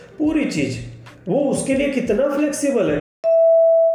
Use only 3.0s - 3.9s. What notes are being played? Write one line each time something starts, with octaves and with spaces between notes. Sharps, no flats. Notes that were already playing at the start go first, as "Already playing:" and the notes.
E5